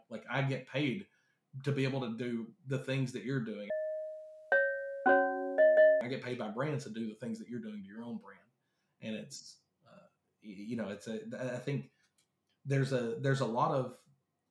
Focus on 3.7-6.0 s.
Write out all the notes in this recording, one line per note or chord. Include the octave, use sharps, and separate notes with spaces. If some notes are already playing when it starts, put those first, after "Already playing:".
Already playing: D#5
C#5 E5
C#4 F#4 C#5
D#5
D#5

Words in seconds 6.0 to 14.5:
I get paid by brands to do the things that you're doing to your own brand, and it's uh, you know it's a I think there's a there's a lot of